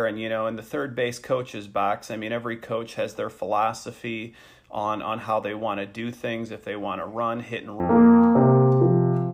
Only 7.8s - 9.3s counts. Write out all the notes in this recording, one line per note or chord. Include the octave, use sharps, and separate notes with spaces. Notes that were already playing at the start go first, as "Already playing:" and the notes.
Already playing: F2
A#3
C3
F3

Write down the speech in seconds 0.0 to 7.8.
And you know, in the third base coaches box, I mean, every coach has their philosophy on on how they want to do things if they want to run hit and